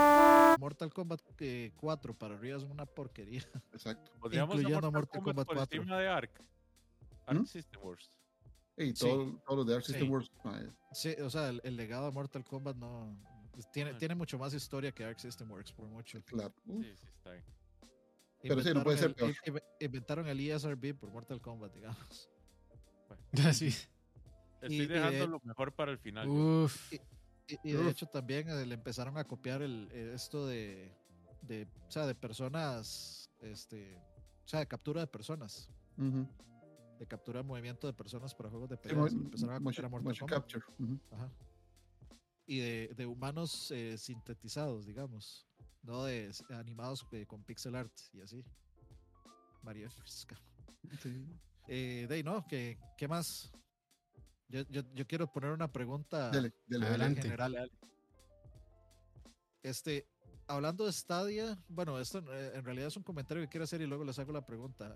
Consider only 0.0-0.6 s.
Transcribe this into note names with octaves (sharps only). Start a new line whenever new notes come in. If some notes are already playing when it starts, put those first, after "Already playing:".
Already playing: D4
E4